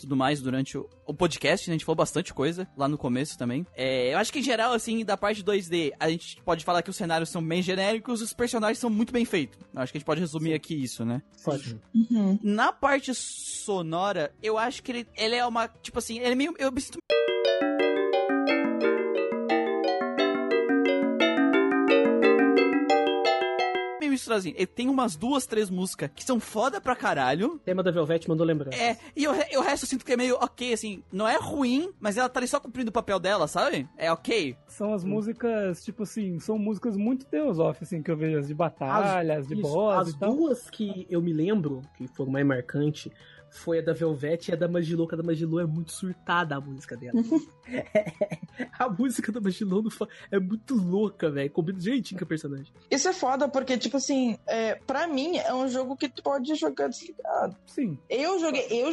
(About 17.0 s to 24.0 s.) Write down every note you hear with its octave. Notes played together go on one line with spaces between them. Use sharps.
A#4 D5
F#4
C#5 E5
D4
F#4 A#4 D5
G4
C#5 G5
C#4
E4 B4 D5
A#3
E4 G4 A#4 D5
F#4
A#4 C#5
A#3
E4 A#4 E5 G5
G4
C#5 F#5
B3
D4 G4 B4 E5
B3
F#4 A#4
C#4
F#4 C#5
A#3
E4 B4 E5
C#4
E4 G4
C#4
E4 A#4 C#5
A#3
D4 G4 A#4
C#4
F#4 B4
D4
A#4 D5 G5
F#4
B4 E5 G5
F#4
B4 F#5
F#4